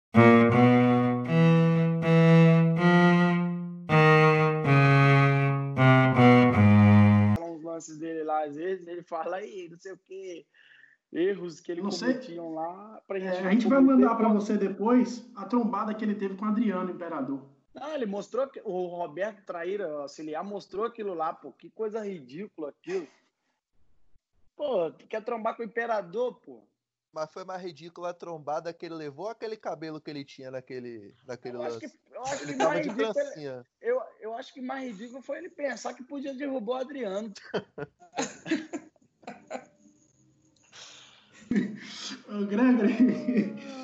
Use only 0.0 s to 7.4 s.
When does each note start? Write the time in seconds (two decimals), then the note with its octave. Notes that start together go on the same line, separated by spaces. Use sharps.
0.15 A#2
0.52 B2
1.27 E3
2.03 E3
2.78 F3
3.90 D#3
4.66 C#3
5.78 C3
6.16 B2
6.54 G#2